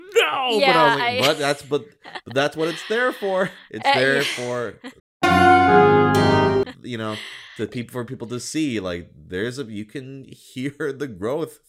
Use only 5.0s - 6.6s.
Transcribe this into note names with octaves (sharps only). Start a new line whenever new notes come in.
F#2 F4 F#5
G#1 G#4
F#2 D#4 G4 D5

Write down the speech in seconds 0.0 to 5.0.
no!" but I was like, I, "But that's but, but that's what it's there for. It's Uh, there for